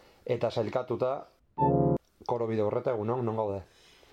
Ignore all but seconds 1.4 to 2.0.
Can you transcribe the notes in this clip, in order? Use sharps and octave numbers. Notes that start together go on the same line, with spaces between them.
D#2 C#3 F3 A5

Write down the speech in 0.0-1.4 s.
eta sailkatuta,